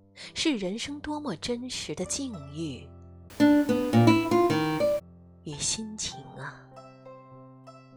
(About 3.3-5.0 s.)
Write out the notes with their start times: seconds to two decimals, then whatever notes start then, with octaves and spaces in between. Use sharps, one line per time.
3.40 D4
3.69 B3
3.93 A#2
4.07 E4
4.31 F4
4.50 D#3
4.80 D5